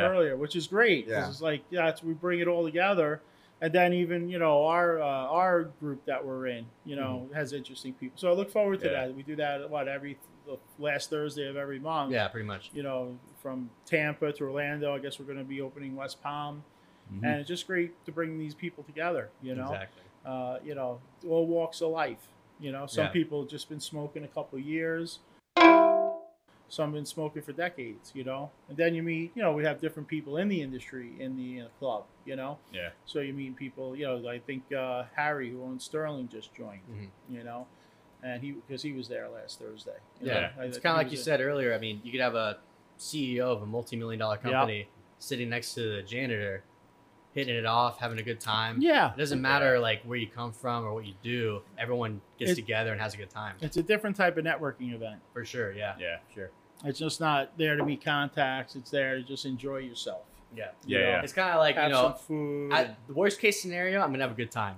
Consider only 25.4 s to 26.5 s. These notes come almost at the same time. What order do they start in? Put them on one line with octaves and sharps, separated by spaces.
F4 E4 G3